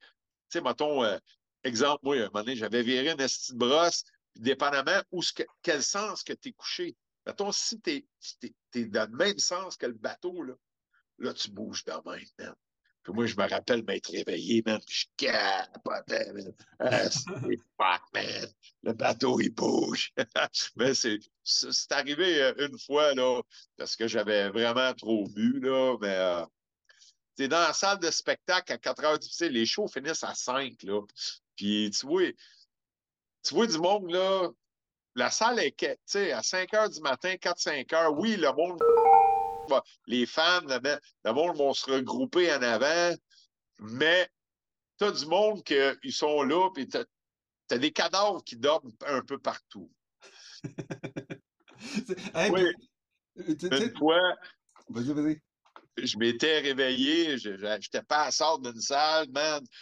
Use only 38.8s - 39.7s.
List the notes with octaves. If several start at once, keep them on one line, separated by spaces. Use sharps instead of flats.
A#4
A4
A5
G5
A5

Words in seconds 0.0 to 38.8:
Tu sais, mettons, euh, exemple, moi, un moment donné, j'avais viré une petite brosse, dépendamment où ce quel sens que tu es couché. Mettons, si tu es, es, dans le même sens que le bateau, là, là tu bouges même, man. Puis moi, je me rappelle m'être réveillé, man, puis je capotais, man. Ah, c'est fuck, man. Le bateau, il bouge. Mais c'est, c'est arrivé euh, une fois, là, parce que j'avais vraiment trop bu, là, mais euh, t'es dans la salle de spectacle à 4 heures du les shows finissent à 5, là. Puis tu vois, tu vois du monde, là, la salle est, tu sais, à 5 heures du matin, 4-5 heures, oui, le monde